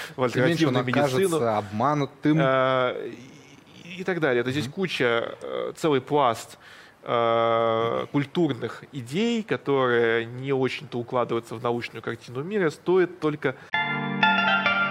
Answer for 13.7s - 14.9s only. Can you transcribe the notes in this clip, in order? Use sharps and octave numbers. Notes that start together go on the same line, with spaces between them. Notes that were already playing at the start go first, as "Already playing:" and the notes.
D3 G3 A#3 F5 A5
F5 A5
F5
E5 G5
D5 F5